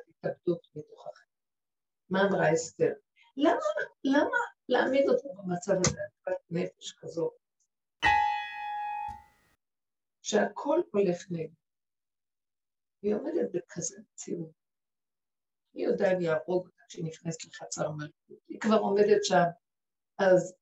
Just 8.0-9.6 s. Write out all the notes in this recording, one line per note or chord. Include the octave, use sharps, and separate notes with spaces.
G#5 A5 A#6 B6 E7 F#7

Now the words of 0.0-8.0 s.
התאבדות החיים. מה אמרה אסתר? למה, למה להעמיד אותו במצב הזה, נפש כזאת,